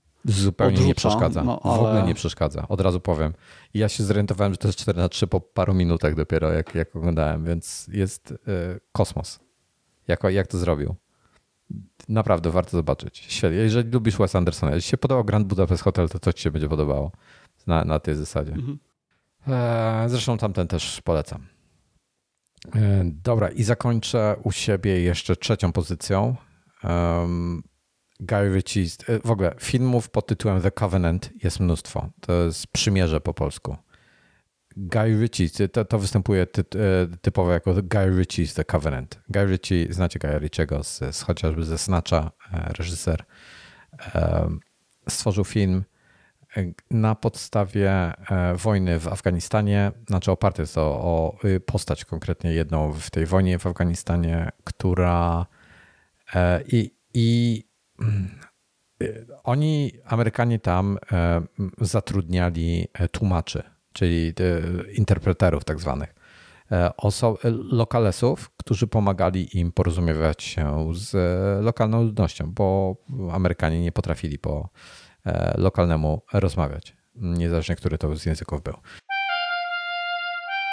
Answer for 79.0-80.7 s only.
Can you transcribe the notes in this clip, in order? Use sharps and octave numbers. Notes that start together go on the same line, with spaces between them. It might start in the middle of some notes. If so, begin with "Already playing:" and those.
G5
F5
F5
F5
G5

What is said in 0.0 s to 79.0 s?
Zupełnie odrzuca, nie przeszkadza. No, ale... W ogóle nie przeszkadza. Od razu powiem. Ja się zorientowałem, że to jest 4 na 3 po paru minutach dopiero, jak, jak oglądałem, więc jest y, kosmos. Jak, jak to zrobił. Naprawdę warto zobaczyć. Świetnie. Jeżeli lubisz Wes Andersona, jeśli się podobał Grand Budapest Hotel, to to ci się będzie podobało na, na tej zasadzie. Mhm. E, zresztą tamten też polecam. E, dobra, i zakończę u siebie jeszcze trzecią pozycją. Um, Guy Ritchie, e, w ogóle filmów pod tytułem The Covenant jest mnóstwo. To jest przymierze po polsku. Guy Ritchie, to, to występuje ty, e, typowo jako Guy Ritchie's The Covenant. Guy Ritchie, znacie Guy Ritchiego z, z, chociażby ze Snatcha, e, reżyser, stworzył film na podstawie wojny w Afganistanie, znaczy oparty jest to o postać konkretnie jedną w tej wojnie w Afganistanie, która i, i oni, Amerykanie tam e, zatrudniali e, tłumaczy, czyli e, interpreterów tak zwanych, lokalesów, którzy pomagali im porozumiewać się z lokalną ludnością, bo Amerykanie nie potrafili po lokalnemu rozmawiać, niezależnie który to z języków był.